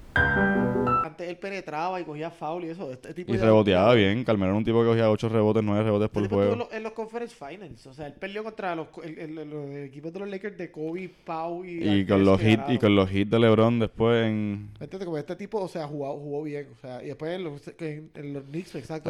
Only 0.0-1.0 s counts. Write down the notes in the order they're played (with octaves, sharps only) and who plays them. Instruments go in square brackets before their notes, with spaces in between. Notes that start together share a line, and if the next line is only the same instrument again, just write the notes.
[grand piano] C#2 G6
G3
B2
B2
E6